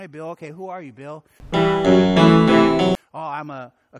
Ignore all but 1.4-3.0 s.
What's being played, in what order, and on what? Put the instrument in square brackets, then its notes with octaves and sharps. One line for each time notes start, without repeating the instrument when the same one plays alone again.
[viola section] E3 [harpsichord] G3
[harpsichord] F#2 [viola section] F#3
[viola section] E3 [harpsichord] A3
[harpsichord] C3 [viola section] E3
[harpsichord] F#3